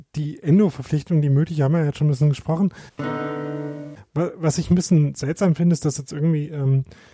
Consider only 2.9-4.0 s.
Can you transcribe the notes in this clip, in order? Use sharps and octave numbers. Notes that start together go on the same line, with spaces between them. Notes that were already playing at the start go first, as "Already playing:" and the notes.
D3 B3 D#4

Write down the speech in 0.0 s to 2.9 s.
die Endo-Verpflichtung, die möglich, haben wir ja jetzt schon ein bisschen gesprochen.